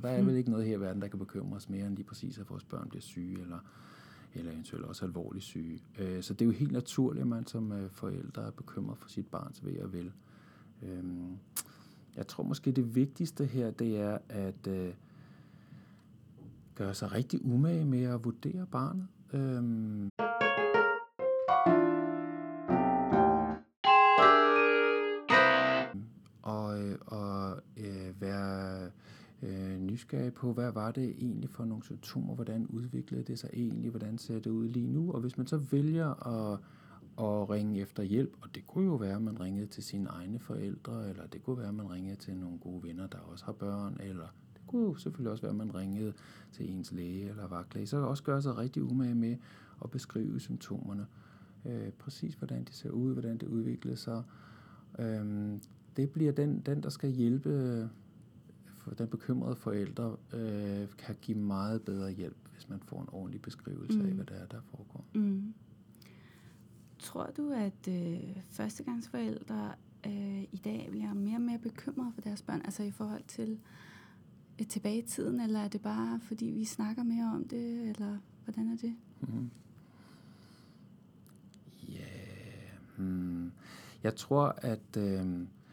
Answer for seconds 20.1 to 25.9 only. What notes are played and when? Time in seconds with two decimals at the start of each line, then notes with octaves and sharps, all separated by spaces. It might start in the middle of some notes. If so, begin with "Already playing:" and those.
20.19 A#3
20.41 C#5
20.57 G#4
20.74 A#4
21.19 C5
21.48 F5 F#5 B5 C#6 D6
21.66 E3 D4 F4 E5
22.68 B1 C3 G4
23.11 A1 D#2 G5
23.85 G#4 G5 C6 E7
24.18 D4 G4 A#4 E5 E6
24.56 D#7
25.30 C3 A#3 E4 B4 C5 D#6 A#6